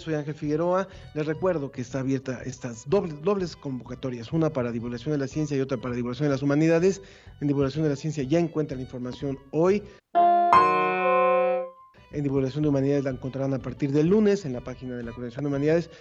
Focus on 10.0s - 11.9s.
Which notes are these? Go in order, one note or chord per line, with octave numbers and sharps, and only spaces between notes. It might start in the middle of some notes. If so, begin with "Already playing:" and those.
G#3 F4
D#3 F#3 C6
C5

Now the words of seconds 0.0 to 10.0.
Soy Ángel Figueroa. Les recuerdo que está abierta estas dobles, dobles convocatorias, una para divulgación de la ciencia y otra para divulgación de las humanidades. En divulgación de la ciencia ya encuentran la información hoy.